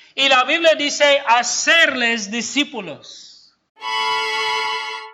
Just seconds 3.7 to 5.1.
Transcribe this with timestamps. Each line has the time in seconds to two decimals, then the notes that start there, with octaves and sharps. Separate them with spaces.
3.83 A4 B5 C#6 F6 C7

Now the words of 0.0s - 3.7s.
Y la Biblia dice hacerles discípulos.